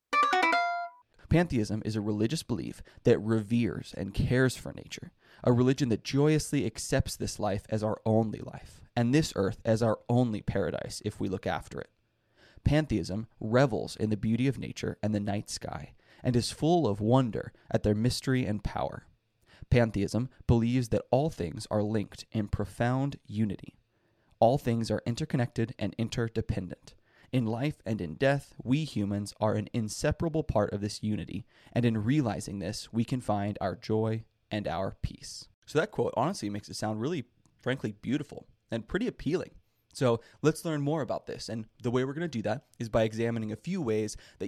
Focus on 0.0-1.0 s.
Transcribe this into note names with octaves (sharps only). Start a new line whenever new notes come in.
D5
C#5
F#4
E4
F5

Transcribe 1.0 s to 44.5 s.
Pantheism is a religious belief that reveres and cares for nature, a religion that joyously accepts this life as our only life, and this earth as our only paradise if we look after it. Pantheism revels in the beauty of nature and the night sky, and is full of wonder at their mystery and power. Pantheism believes that all things are linked in profound unity. All things are interconnected and interdependent in life and in death, we humans are an inseparable part of this unity, and in realizing this, we can find our joy and our peace. So, that quote honestly makes it sound really, frankly, beautiful and pretty appealing. So let's learn more about this. And the way we're going to do that is by examining a few ways that